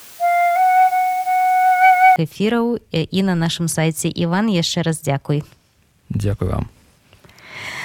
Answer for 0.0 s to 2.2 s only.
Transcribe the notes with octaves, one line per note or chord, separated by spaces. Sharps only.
F5
F#5
F#5
F#5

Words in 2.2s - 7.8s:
эфіраў і на нашым сайце Іван яшчэ раз дзякуй. Дзякую вам